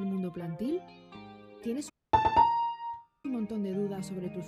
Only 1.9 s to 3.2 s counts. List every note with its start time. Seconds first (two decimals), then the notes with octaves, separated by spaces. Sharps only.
2.13 A5
2.25 A5
2.37 A#5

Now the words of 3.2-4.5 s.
un montón de dudas sobre tus